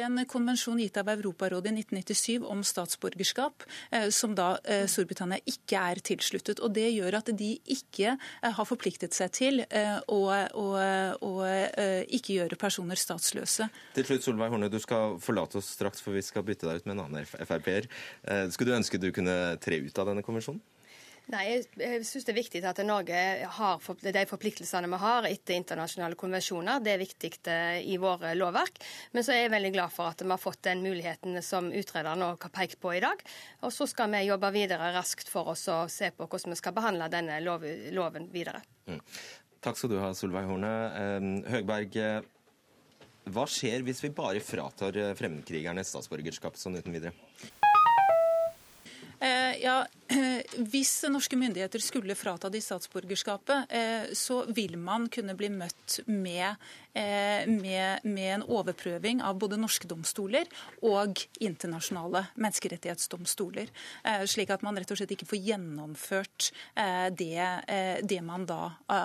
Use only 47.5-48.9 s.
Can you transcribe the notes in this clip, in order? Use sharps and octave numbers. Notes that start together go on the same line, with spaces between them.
G#5
D#6
A#5
G5
E5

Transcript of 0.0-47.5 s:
Det er en konvensjon gitt av Europarådet i 1997 om stat statsborgerskap, eh, som da eh, Storbritannia ikke er tilsluttet. Og Det gjør at de ikke eh, har forpliktet seg til å, å, å ikke gjøre personer statsløse. Til slutt, Solveig Horne, du skal forlate oss straks, for vi skal bytte deg ut med en annen Frp-er. Skulle du ønske du kunne tre ut av denne konvensjonen? Nei, Jeg, jeg syns det er viktig at Norge har de forpliktelsene vi har etter internasjonale konvensjoner. Det er viktig eh, i våre lovverk. Men så er jeg veldig glad for at vi har fått den muligheten som utrederen nå har pekt på i dag. Og så skal vi jobbe videre raskt for oss å se på hvordan vi skal behandle denne lov, loven videre. Mm. Takk skal du ha, Solveig Horne. Høgberg, hva skjer hvis vi bare fratar fremmedkrigerne statsborgerskap sånn uten videre?